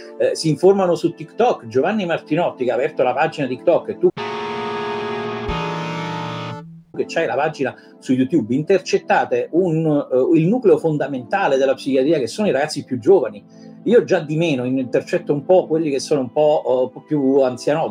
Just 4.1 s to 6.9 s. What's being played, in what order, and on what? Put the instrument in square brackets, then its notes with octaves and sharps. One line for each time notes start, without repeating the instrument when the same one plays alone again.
[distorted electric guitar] A#2 A3 [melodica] A#3 A#5 [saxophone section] F#4 G#4
[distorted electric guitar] A#2 D#4 [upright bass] E3 [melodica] D4 A4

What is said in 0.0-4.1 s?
eh, si informano su TikTok, Giovanni Martinotti che ha aperto la pagina TikTok e tu